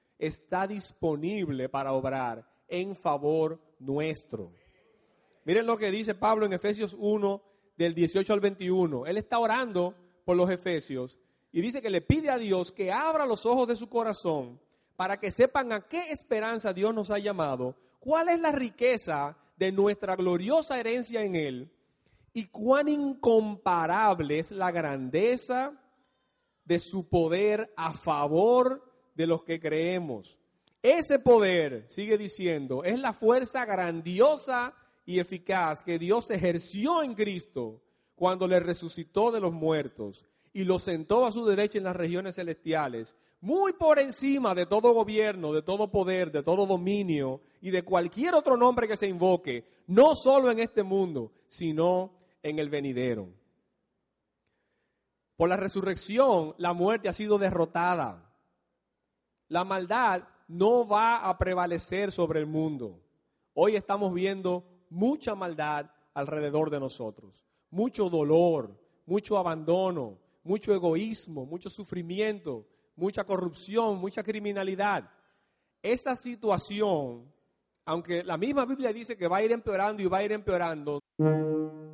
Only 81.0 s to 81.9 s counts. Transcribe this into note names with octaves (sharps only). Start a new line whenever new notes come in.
D#3